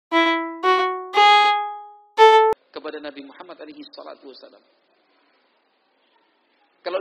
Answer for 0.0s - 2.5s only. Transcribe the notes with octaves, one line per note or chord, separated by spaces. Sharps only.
E4
F#4
G#4
A4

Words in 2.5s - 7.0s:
kepada Nabi Muhammad alaihi salatu wasallam. Kalau